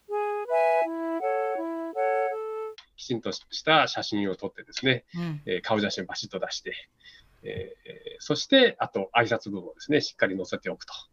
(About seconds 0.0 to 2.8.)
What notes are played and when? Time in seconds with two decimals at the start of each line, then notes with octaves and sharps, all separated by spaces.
0.10 G#4
0.46 B4 E5 G#5
0.83 E4
1.20 A4 C#5 F#5
1.57 E4
1.94 A4 C#5 F#5
2.30 A4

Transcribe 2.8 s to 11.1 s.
きちんとした写真を撮ってですね、うん。えー顔写真をバシッと出して、えーそして、あと挨拶部分をですね、しっかり載せておくと。